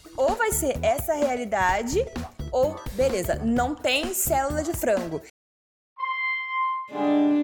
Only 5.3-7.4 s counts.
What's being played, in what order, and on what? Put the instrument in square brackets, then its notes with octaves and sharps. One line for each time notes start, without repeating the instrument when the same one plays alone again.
[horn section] C6
[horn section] D3 G3 G#3 [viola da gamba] D4